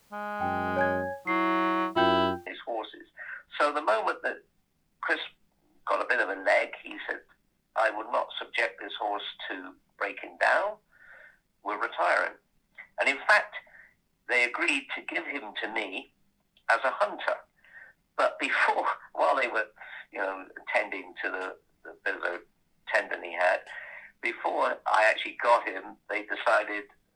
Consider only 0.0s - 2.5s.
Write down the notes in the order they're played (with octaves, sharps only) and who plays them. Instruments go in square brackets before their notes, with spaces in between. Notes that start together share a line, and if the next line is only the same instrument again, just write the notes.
[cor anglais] G#3
[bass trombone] F#2 [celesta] G5
[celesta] C#5 G#5 G#6
[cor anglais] F#3 [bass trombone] E4 [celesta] C7
[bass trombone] F#2 [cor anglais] E4 [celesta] F4 G5 G6